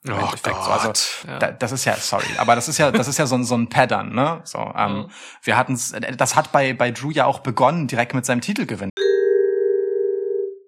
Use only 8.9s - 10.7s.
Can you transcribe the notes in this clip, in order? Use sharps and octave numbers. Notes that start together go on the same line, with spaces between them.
G4 G#4 A#4